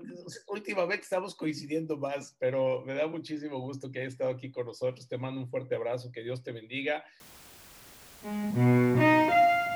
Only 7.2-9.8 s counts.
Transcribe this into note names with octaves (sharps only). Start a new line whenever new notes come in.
G#3
B2
D#4
F5